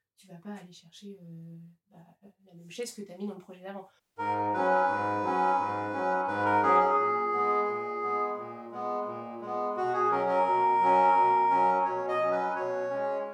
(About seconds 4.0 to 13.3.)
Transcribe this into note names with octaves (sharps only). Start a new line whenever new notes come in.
G#2 A#4
F#3 C#4 B4
B4
G#2
F#3 C#4
G#2
F#3 C#4
G#2 B4
A#4
F#3 C#4 G#4
G#4
A#2
G#3 B3
A#2
G#3 B3
A#2
G#3 B3
A#2
G#3 B3
B2 F#4
G#4
F#3 C#4 A#4
A#4
B2
F#3 C#4
B2
F#3 C#4
B2 C#5
D#5
F#3 C#4
B4
B2 C#5
G#3 C#4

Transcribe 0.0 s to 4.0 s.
tu vas pas aller chercher euh, bah, la même chaise que tu as mis dans le projet d'avant.